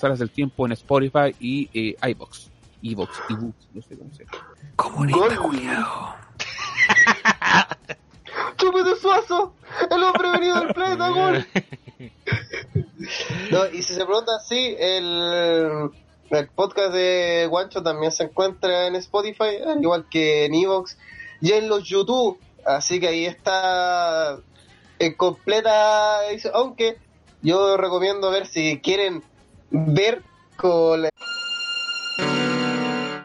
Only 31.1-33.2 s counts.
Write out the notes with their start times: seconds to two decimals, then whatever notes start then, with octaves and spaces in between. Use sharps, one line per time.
31.24 F6
32.19 D3 D#3 F#3 A#3 B3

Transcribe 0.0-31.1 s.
Horas del Tiempo en Spotify y eh, iBox. iBox, iBooks, no sé cómo se llama. Gol. ¡Chúpete Suazo! ¡El hombre venido del planeta Gol! No, y si se pregunta sí, el, podcast de Guancho también se encuentra en Spotify, al igual que en Evox y en los YouTube. Así que ahí está en completa. Aunque yo recomiendo ver si quieren ver con